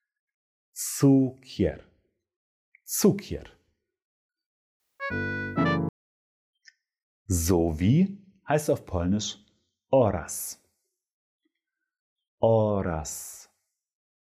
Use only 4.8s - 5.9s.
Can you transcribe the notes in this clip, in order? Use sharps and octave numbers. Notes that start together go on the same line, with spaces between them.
C#5
G1 B4
F#2 C#3 E3 A3 E5
D5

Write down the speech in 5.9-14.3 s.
Sowie heißt auf Polnisch oraz. Oraz.